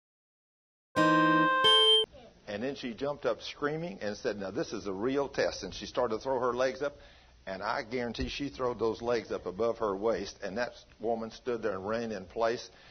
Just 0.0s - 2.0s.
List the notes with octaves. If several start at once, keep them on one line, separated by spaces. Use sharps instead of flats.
E3 A#3 D#4 C5
A4 G7